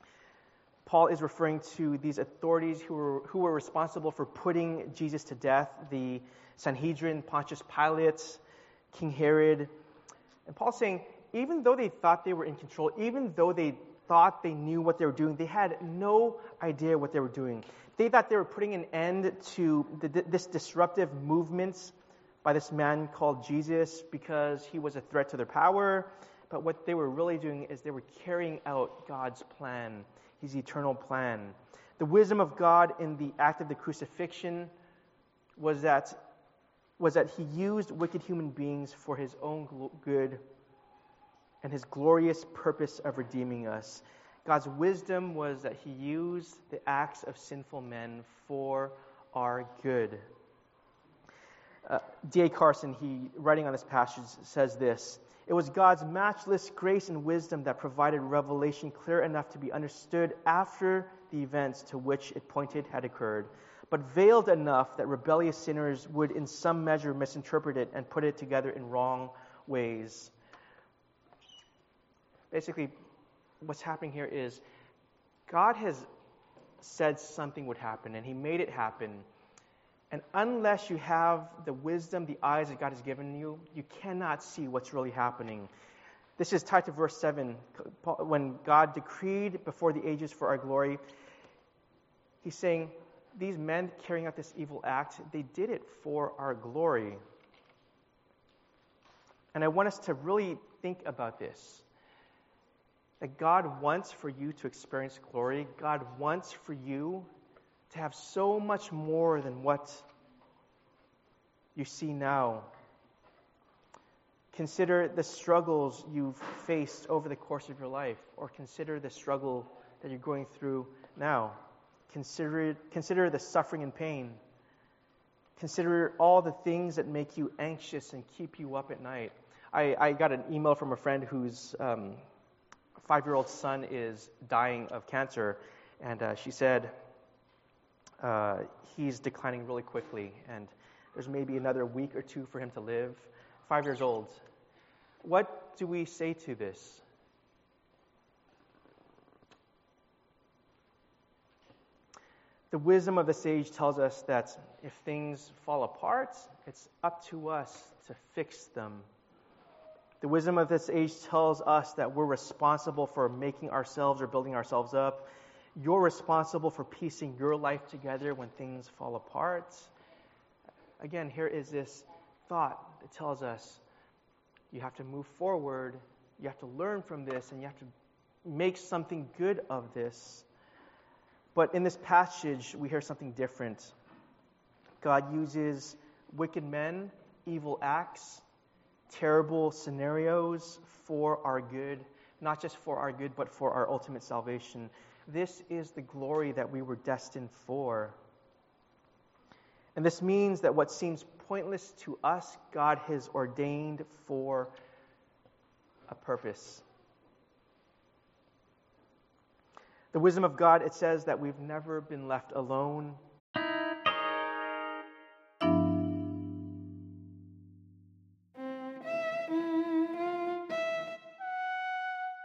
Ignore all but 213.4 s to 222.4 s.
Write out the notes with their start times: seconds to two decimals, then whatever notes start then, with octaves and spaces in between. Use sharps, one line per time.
213.56 D#4 E4
214.06 D#4 G#4 A#4 C#5 D#5
215.61 G2 F3 B3 D4 E4 E5
218.57 C4
219.05 E5
219.52 E4
220.17 F4
220.70 E5
221.41 F#5